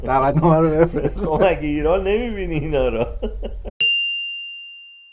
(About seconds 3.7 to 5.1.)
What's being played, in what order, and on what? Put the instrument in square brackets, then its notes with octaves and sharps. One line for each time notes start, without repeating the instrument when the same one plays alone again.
[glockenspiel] F7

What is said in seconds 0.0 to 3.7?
دعوتنامه رو بفرست. خب مگه ایران نمی‌بینی اینا رو.